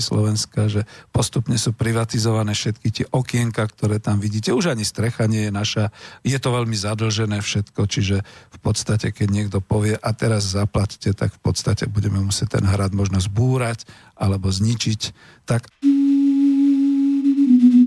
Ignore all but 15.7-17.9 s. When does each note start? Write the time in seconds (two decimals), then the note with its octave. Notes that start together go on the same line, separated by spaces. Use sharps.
15.83 C#4
17.24 C#4
17.37 C#4
17.48 B3
17.59 B3
17.71 B3